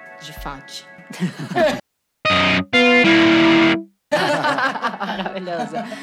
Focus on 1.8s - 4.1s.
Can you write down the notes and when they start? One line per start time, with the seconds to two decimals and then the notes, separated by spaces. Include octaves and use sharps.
2.25 F#2 D#5
2.73 B3 F4
3.04 G3 A#3 E4